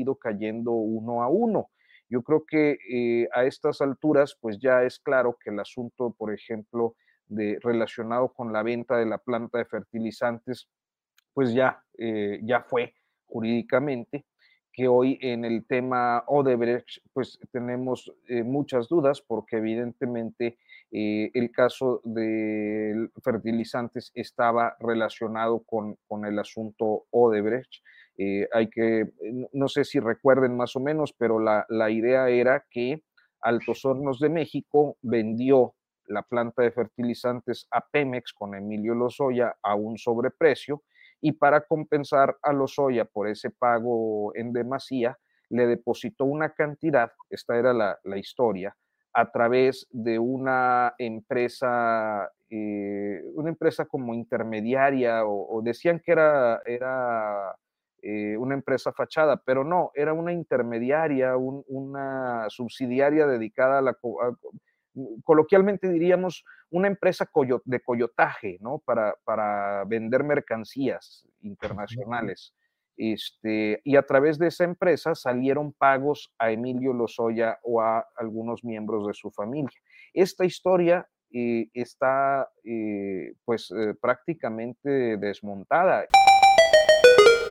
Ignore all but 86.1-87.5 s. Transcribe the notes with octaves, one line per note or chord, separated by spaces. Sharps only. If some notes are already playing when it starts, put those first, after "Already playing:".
G5
G5
G5
E5
D#5
D#5
B4
G#4
A#4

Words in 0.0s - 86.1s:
ido cayendo uno a uno. Yo creo que a estas alturas, pues ya es claro que el asunto, por ejemplo, relacionado con la venta de la planta de fertilizantes, pues ya, eh, ya fue jurídicamente, que hoy en el tema Odebrecht, pues tenemos eh, muchas dudas porque evidentemente eh, el caso de fertilizantes estaba relacionado con, con el asunto Odebrecht. hay que, no sé si recuerden más o menos, pero la, la idea era que Altos Hornos de México vendió la planta de fertilizantes a Pemex con Emilio Lozoya a un sobreprecio y para compensar a Lozoya por ese pago en demasía, le depositó una cantidad, esta era la, historia, a través de una empresa, eh, una empresa como intermediaria, o, decían que era, era eh, una empresa fachada, pero no, era una intermediaria, una subsidiaria dedicada a la coloquialmente diríamos, una empresa de coyotaje, ¿no? Para, para vender mercancías internacionales. Este, y a través de esa empresa salieron pagos a Emilio Lozoya o a algunos miembros de su familia. Esta historia eh, está eh, pues eh, prácticamente desmontada